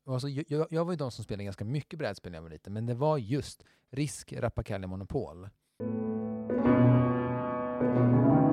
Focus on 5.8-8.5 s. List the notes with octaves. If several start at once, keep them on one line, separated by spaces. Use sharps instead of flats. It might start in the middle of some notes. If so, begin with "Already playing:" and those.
Already playing: A2 A3 B3
B3
C#4
B2 B3
B2 B3
B2 B3
C#3 C#4
E4
D#3 D#4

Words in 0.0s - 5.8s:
Alltså, jag, jag, jag var ju de som spelade ganska mycket brädspel när jag var liten, men det var just Risk, Rappakalja, Monopol.